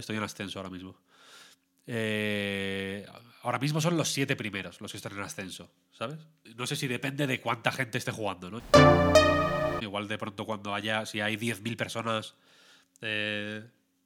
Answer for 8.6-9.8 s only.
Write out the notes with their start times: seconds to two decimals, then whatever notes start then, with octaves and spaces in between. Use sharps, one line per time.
8.74 F2 D3 D5
9.15 D#5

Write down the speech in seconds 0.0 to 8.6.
estoy en ascenso ahora mismo. Eh, ahora mismo son los siete primeros los que están en ascenso, ¿sabes? No sé si depende de cuánta gente esté jugando, ¿no?